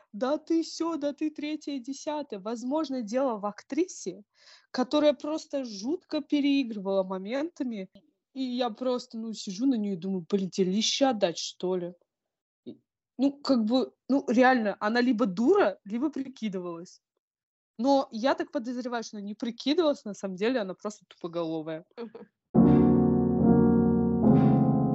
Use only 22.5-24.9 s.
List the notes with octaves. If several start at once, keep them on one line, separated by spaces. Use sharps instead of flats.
F2 D3 F#3 A#3
F2 D3 F#3 A#3
D2 C#3 E3 G#3 C4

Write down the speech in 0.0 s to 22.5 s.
да ты все, да ты третье, десятое. Возможно, дело в актрисе, которая просто жутко переигрывала моментами. И я просто, ну, сижу на нее и думаю, блин, тебе леща дать, что ли? Ну, как бы, ну, реально, она либо дура, либо прикидывалась. Но я так подозреваю, что она не прикидывалась, на самом деле она просто тупоголовая.